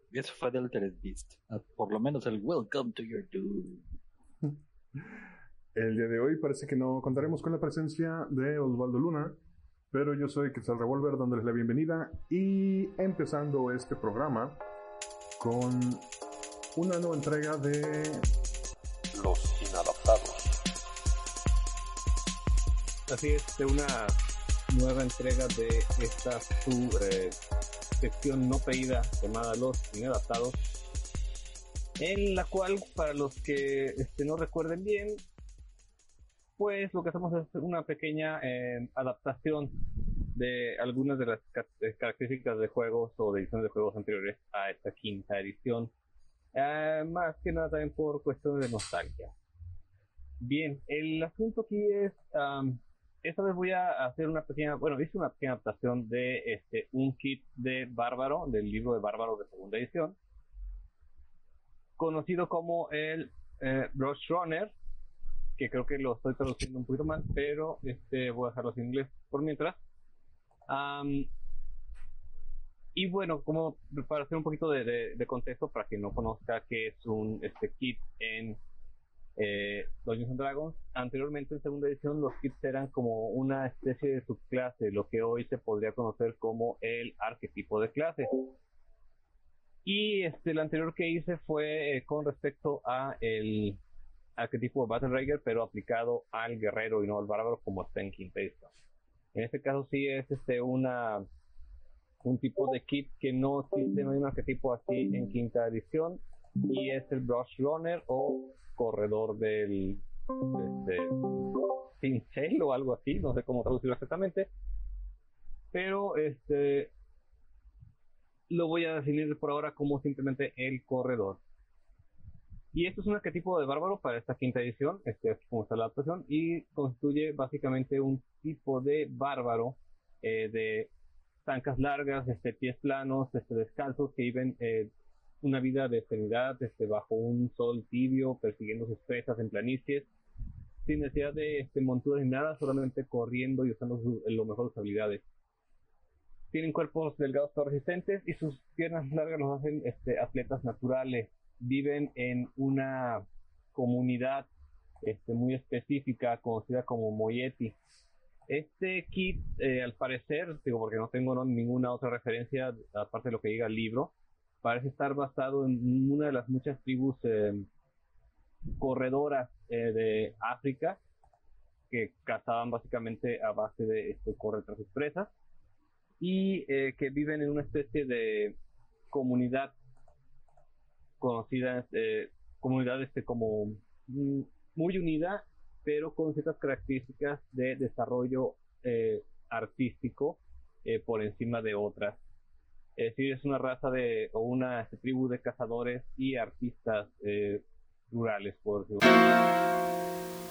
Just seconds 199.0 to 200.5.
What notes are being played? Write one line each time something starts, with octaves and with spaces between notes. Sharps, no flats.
F3 A#3 E4 F#4 C5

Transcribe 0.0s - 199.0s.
Eso fue del Altered Beast. Ah, Por lo menos el Welcome to your doom. El día de hoy parece que no contaremos con la presencia de Osvaldo Luna, pero yo soy Quetzal Revolver dándoles la bienvenida y empezando este programa con una nueva entrega de Los inadaptados. Así es, de una nueva entrega de esta su eh, sección no pedida llamada Los Inadaptados, en la cual, para los que este, no recuerden bien, pues lo que hacemos es una pequeña eh, adaptación de algunas de las ca- eh, características de juegos o de ediciones de juegos anteriores a esta quinta edición. Eh, más que nada también por cuestiones de nostalgia. Bien, el asunto aquí es, am, esta vez voy a hacer una pequeña, bueno, hice una pequeña adaptación de este un kit de Bárbaro, del libro de Bárbaro de segunda edición, conocido como el eh, Runner, que creo que lo estoy traduciendo un poquito mal, pero este voy a dejarlo en inglés por mientras. Am, y bueno, como para hacer un poquito de, de- de contexto para quien no conozca qué es un este kit en eh, Dungeons and Dragons, anteriormente en segunda edición los kits eran como una especie de subclase, lo que hoy se podría conocer como el arquetipo de clase. Y este, el anterior que hice fue eh, con respecto a el arquetipo de Battle Rager, pero aplicado al guerrero y no al bárbaro como está en quinta edición. En este caso sí es este una un tipo de kit que no existe, no hay un arquetipo así en quinta edición y es el brush runner o corredor del este, pincel o algo así, no sé cómo traducirlo exactamente, pero este lo voy a definir por ahora como simplemente el corredor. Y esto es un arquetipo de bárbaro para esta quinta edición, este aquí como está la adaptación, y constituye básicamente un tipo de bárbaro eh, de zancas largas, este, pies planos, este, descalzos, que viven eh, una vida de serenidad este, bajo un sol tibio, persiguiendo sus presas en planicies, sin necesidad de este, monturas ni nada, solamente corriendo y usando su- lo mejor sus habilidades. Tienen cuerpos delgados pero resistentes y sus piernas largas los hacen este, atletas naturales. Viven en una comunidad este, muy específica conocida como Moyeti. Este kit, eh, al parecer, digo porque no tengo ninguna otra referencia aparte de lo que diga el libro, parece estar basado en una de las muchas tribus eh, corredoras eh, de África que cazaban básicamente a base de este, correr tras sus presas y eh, que viven en una especie de comunidad conocida, eh, comunidad este, como mm, muy unida, pero con ciertas características de desarrollo artístico por encima de otras. Es decir, es una raza de, o una tribu de cazadores y artistas eh, rurales, por decirlo